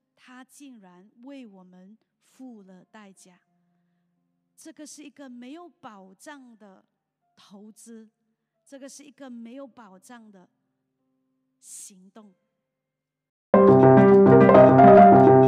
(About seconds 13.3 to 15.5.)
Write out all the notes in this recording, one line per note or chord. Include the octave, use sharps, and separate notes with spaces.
G3 C5
C3
C3
G3 G4
G3
C3
A#4
G3 G4
C5
C3 D#5
C3
F5
G3 D#5
G3 F5
C3
C3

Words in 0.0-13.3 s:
他竟然为我们付了代价。这个是一个没有保障的投资，这个是一个没有保障的行动。